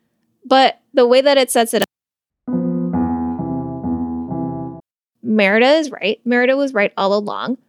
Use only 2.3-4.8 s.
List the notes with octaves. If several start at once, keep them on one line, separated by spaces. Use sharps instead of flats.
B3
F3
E2
C3 E3
E2
C3 E3